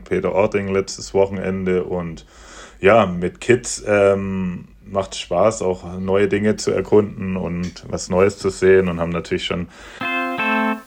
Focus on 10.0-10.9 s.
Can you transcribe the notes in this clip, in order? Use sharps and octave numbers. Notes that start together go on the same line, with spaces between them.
C4 F4 C5
A3 C4 A4 C5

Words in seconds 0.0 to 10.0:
Peter-Ording letztes Wochenende. Und ja, mit Kids ähm, macht Spaß, auch neue Dinge zu erkunden und was Neues zu sehen. Und haben natürlich schon